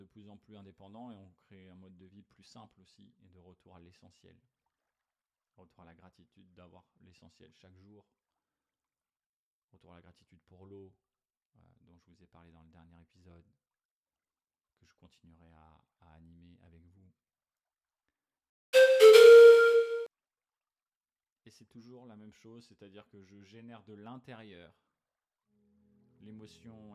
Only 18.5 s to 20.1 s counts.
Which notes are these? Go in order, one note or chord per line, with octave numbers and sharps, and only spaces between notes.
C5
A4
A#4